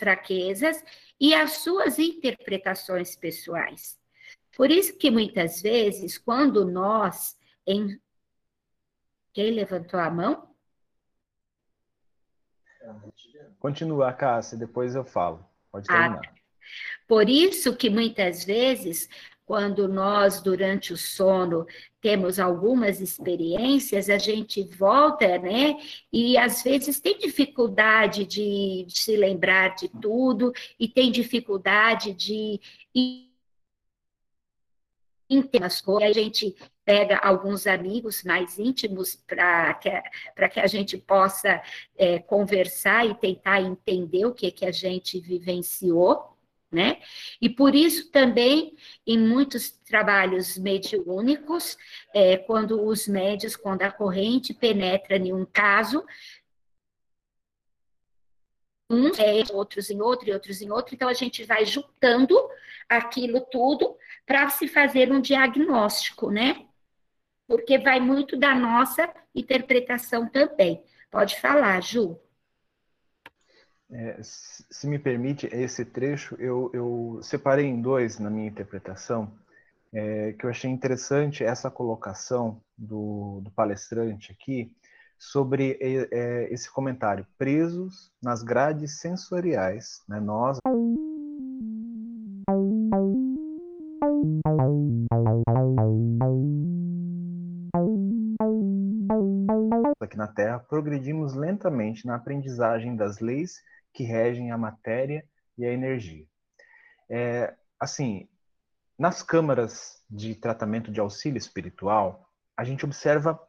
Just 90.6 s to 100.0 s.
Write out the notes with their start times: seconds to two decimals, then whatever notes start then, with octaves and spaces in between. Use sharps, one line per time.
90.66 C4
90.74 A#3
90.96 D#4
91.17 D4
91.39 C4
91.61 A3
91.83 A#3
91.95 A3
92.05 A#3
92.17 A3
92.26 G3
92.48 G3
92.71 A3
92.92 G3
93.14 C4
93.36 D#4
93.58 F4
93.80 D#4
94.02 D4
94.23 D#3
94.45 D#3
94.59 C3
94.68 D3
94.89 A#2
95.11 A#2
95.26 A2
95.33 A#2
95.47 A#2
95.55 C3
95.78 A2
95.99 A#2
96.21 C3
96.43 D3
96.64 F3
97.74 F3
97.87 A3
97.96 G3
98.11 A#3
98.18 A3
98.40 A3
98.61 G3
98.92 A3
99.01 G3
99.10 A3
99.21 G3
99.49 A3
99.72 A#3
99.84 D4